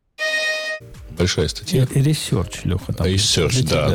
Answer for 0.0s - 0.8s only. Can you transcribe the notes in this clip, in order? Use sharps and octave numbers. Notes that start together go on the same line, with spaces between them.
D#5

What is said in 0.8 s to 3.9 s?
большая статья. Ресерч, Леха. Там Research, да.